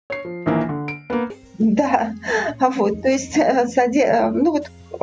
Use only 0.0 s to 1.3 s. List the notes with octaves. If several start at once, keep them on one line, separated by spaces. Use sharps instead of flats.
C#5 C7
F3
A#1 D#3 E3 A#3
D3
D7
A#3 B3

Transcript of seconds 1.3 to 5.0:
Да, вот, то есть, э, э, ну вот